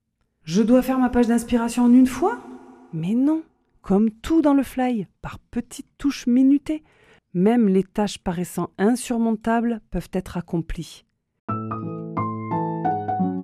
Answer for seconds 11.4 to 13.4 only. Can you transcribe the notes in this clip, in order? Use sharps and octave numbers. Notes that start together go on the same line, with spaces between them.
A2 E6
D#6
E3 A3
A2 C6
E3 A3 A5
G#2 F#5
F#5
F#3 C#4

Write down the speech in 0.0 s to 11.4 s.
Je dois faire ma page d'inspiration en une fois? Mais non comme tout dans le fly, par petites touches minutées. Même les tâches paraissant insurmontables peuvent être accomplies.